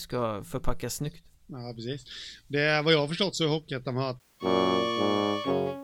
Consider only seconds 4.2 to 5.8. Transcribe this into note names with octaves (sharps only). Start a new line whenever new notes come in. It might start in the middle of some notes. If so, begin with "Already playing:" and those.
F#2 A#2 D5 C#6
G#2
F#2 C#3 C#4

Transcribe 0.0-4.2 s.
ska förpackas snyggt Ja, precis. Det är vad jag har förstått så är Hockeyettan har